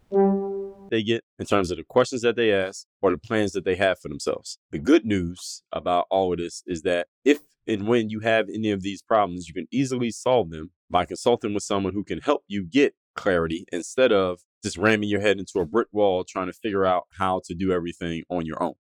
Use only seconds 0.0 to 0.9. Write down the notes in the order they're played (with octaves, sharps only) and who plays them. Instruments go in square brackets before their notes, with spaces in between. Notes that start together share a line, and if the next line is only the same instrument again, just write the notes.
[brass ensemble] G3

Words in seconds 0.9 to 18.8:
they get, in terms of the questions that they ask, or the plans that they have for themselves. The good news about all of this is that if and when you have any of these problems, you can easily solve them by consulting with someone who can help you get clarity instead of just ramming your head into a brick wall trying to figure out how to do everything on your own.